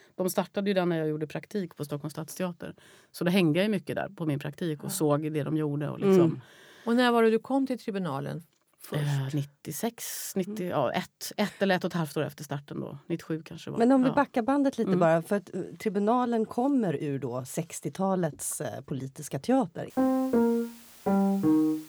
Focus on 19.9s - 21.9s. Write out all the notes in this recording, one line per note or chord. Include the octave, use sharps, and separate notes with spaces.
C4
A#3
G3
D#3